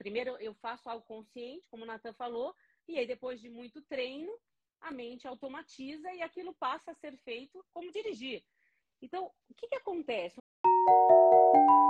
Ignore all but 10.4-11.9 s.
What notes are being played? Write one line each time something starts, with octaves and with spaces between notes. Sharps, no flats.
F#4 A#5
A#4 D5 F#5
F#4 E5
A#4 D5 F#5
D4 G5
B5